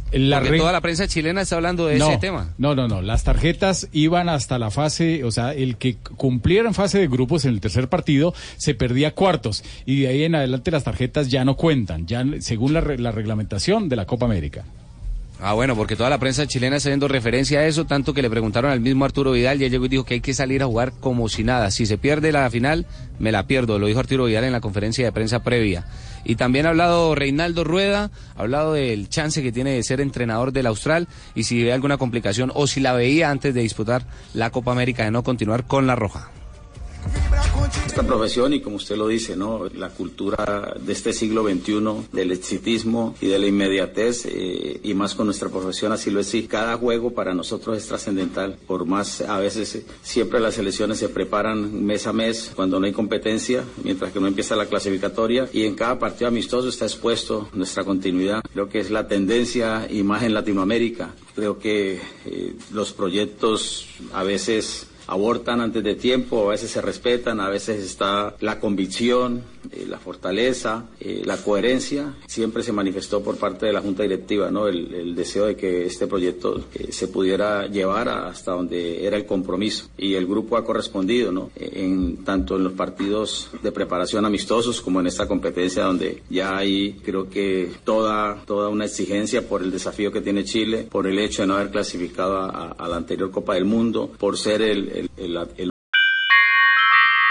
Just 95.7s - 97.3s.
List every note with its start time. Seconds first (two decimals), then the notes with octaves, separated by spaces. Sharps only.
95.94 F#6 G6 D7 F#7
96.30 C#6 G#6 A#6 C7
96.77 E6 G7
96.91 D6 D#6 G6 A#6 B6 D7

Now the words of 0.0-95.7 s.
la porque re- toda la prensa chilena está hablando de no, ese tema. No, no, no. Las tarjetas iban hasta la fase, o sea, el que cumpliera en fase de grupos en el tercer partido se perdía cuartos y de ahí en adelante las tarjetas ya no cuentan, ya según la, re- la reglamentación de la Copa América. Ah, bueno, porque toda la prensa chilena está haciendo referencia a eso, tanto que le preguntaron al mismo Arturo Vidal y él llegó y dijo que hay que salir a jugar como si nada. Si se pierde la final, me la pierdo, lo dijo Arturo Vidal en la conferencia de prensa previa. Y también ha hablado Reinaldo Rueda, ha hablado del chance que tiene de ser entrenador del Austral y si ve alguna complicación o si la veía antes de disputar la Copa América de no continuar con la Roja. Esta profesión y como usted lo dice, ¿no? La cultura de este siglo XXI, del exitismo y de la inmediatez, eh, y más con nuestra profesión así lo es. Cada juego para nosotros es trascendental. Por más, a veces eh, siempre las selecciones se preparan mes a mes cuando no hay competencia, mientras que no empieza la clasificatoria, y en cada partido amistoso está expuesto nuestra continuidad. Creo que es la tendencia y más en Latinoamérica. Creo que eh, los proyectos a veces abortan antes de tiempo, a veces se respetan, a veces está la convicción, eh, la fortaleza, eh, la coherencia. Siempre se manifestó por parte de la Junta Directiva ¿no? el, deseo de que este proyecto eh, se pudiera llevar hasta donde era el compromiso. Y el grupo ha correspondido, ¿no? en, tanto en los partidos de preparación amistosos como en esta competencia donde ya hay creo que toda, toda una exigencia por el desafío que tiene Chile, por el hecho de no haber clasificado a, la anterior Copa del Mundo, por ser el- el- el